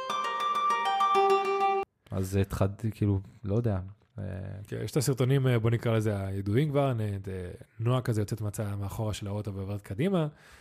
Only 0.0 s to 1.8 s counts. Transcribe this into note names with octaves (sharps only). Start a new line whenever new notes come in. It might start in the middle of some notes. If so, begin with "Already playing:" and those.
Already playing: C5
D6
A#4
D6
D6
A#4
G5
D6
G4
G4
G4
G4